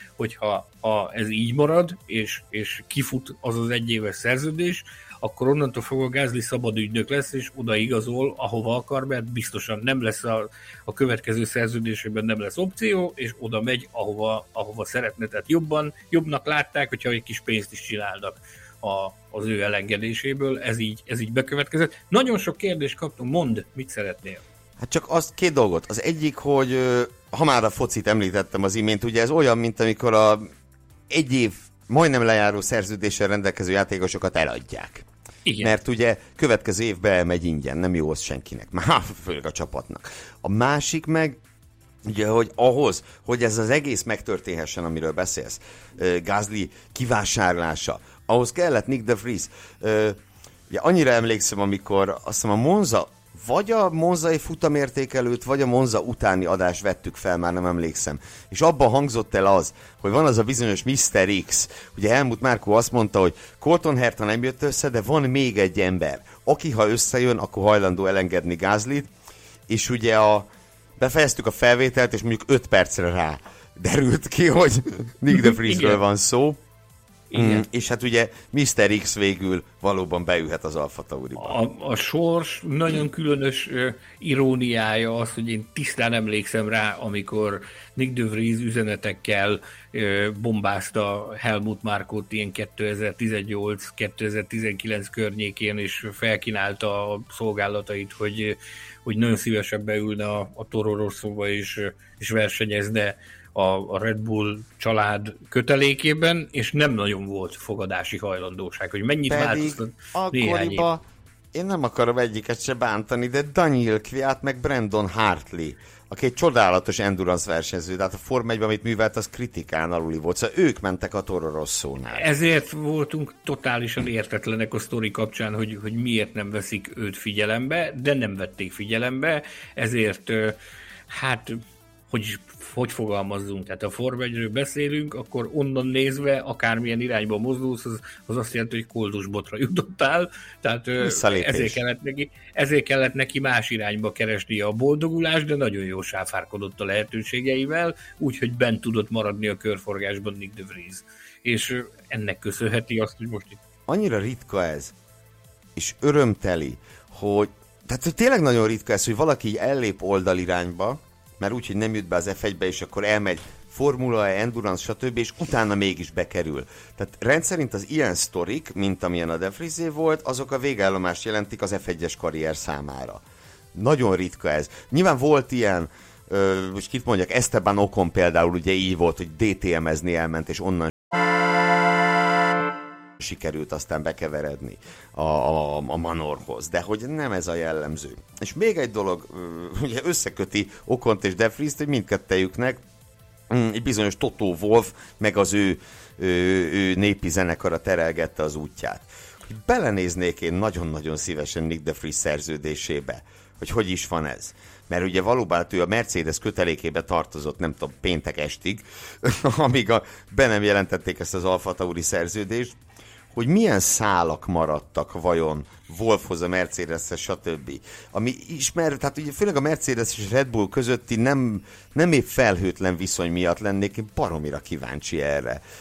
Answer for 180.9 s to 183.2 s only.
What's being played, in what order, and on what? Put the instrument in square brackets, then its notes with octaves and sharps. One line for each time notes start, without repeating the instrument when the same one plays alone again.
[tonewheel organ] F3 [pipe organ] D4 A4 C5 [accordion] F5 B5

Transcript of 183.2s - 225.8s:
sikerült aztán bekeveredni a, a, a Manorhoz, de hogy nem ez a jellemző. És még egy dolog, ö, ugye összeköti Okont és Defrizt, hogy mindkettejüknek egy bizonyos Toto Wolf, meg az ő, ő, ő népi zenekara terelgette az útját. Belenéznék én nagyon-nagyon szívesen Nick de Vries szerződésébe, hogy hogy is van ez. Mert ugye valóban hát ő a Mercedes kötelékébe tartozott, nem tudom, péntek estig, amíg a, be nem jelentették ezt az Alfa Tauri szerződést, hogy milyen szálak maradtak vajon Wolfhoz, a Mercedeshez, stb. Ami ismer, tehát ugye főleg a Mercedes és Red Bull közötti nem, nem épp felhőtlen viszony miatt lennék én baromira kíváncsi erre.